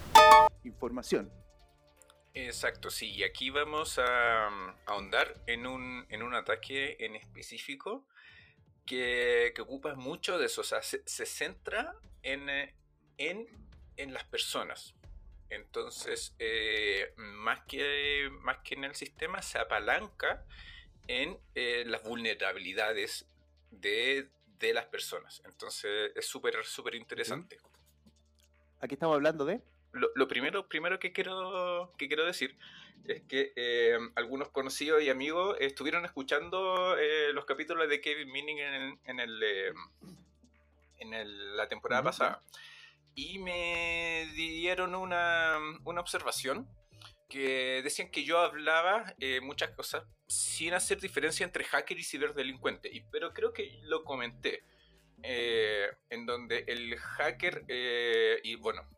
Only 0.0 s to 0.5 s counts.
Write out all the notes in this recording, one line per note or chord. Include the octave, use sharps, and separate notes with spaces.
A4 D#5 A5
C#6